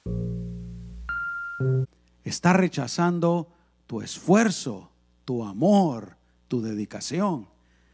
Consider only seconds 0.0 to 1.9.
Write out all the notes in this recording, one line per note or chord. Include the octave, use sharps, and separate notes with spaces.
A#1
F6
C3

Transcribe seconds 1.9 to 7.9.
Está rechazando tu esfuerzo, tu amor, tu dedicación.